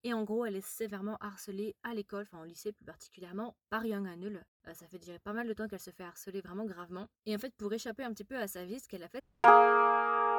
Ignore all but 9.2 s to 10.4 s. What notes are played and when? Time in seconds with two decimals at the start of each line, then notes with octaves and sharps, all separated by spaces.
9.44 A#3 G#4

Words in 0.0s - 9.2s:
et en gros elle est sévèrement harcelée à l'école, enfin au lycée plus particulièrement, par Young Anul. Euh, ça fait déjà pas mal de temps qu'elle se fait harceler vraiment gravement. Et en fait pour échapper un petit peu à sa vie, ce qu'elle a fait